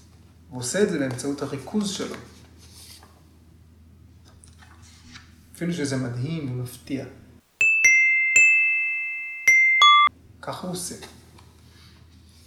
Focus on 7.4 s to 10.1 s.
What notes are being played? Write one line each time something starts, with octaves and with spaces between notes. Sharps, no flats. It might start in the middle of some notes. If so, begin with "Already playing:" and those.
E7
C7
E7
C7
D6